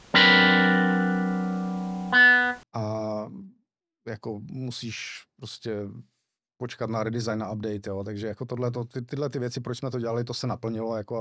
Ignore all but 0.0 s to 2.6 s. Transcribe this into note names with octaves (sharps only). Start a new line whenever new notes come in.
F#3 C4 D4 A#4 B4 B5
B3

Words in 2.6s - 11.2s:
a jako musíš prostě počkat na redesign, na update, jo. takže jako tohle, ty, tyhle ty věci, proč jsme to dělali, to se naplnilo jako